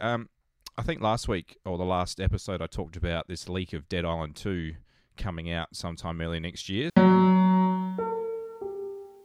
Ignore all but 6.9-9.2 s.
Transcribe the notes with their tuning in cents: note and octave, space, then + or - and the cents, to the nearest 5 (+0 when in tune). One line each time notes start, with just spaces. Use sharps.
F#3 +10
A4 +45
G4 +15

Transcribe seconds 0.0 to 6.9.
Um, I think last week or the last episode I talked about this leak of Dead Island 2 coming out sometime early next year.